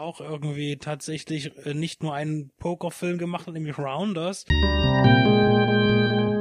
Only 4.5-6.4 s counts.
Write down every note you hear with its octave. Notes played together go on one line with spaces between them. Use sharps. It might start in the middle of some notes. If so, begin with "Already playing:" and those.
Already playing: D2 A#5
G3
C3
A#2 G5
G#3
A#2
G#3
A#2
G#3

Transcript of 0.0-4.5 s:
auch irgendwie tatsächlich äh, nicht nur einen Pokerfilm gemacht hat, nämlich Rounders.